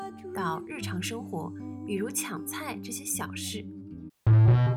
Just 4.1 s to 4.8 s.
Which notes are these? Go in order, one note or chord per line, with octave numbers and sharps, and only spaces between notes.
A2
B2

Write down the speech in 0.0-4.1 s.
到日常生活，比如抢菜这些小事，